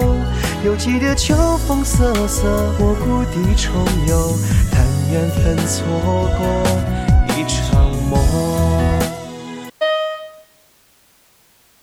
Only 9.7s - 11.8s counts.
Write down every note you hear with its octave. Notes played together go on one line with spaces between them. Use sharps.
D#5